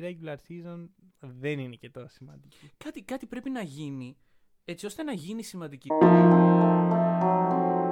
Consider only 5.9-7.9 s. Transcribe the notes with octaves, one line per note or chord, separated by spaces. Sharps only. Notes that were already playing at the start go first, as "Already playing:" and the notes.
Already playing: D#3 D#4
F3 A3
C4
A3
A3
F#3
C4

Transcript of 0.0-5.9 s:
η regular season δεν είναι και τόσο σημαντική. Κάτι, κάτι πρέπει να γίνει έτσι ώστε να γίνει σημαντική